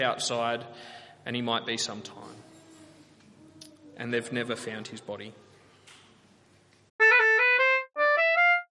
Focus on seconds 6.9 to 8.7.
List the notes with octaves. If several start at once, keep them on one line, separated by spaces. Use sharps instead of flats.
A4
B4
A4
B4
C5
D5
E5
F5